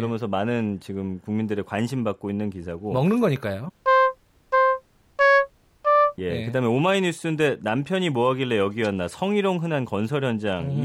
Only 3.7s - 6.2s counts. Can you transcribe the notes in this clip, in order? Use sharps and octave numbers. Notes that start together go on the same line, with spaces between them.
C5
C5
C#5
D5